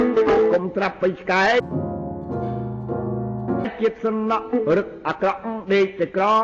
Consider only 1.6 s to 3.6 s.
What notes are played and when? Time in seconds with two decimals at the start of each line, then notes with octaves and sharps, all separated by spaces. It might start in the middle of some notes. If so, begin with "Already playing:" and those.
Already playing: D#2 C#3 F3
1.71 D#2 C#3 F3 G#3
2.29 C#2 B2 A#3 F4
2.88 C#2 B2 A#3 F4
3.48 A#2 F#3 C#4 F4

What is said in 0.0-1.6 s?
កុំត្រាប់បិឆ្កែ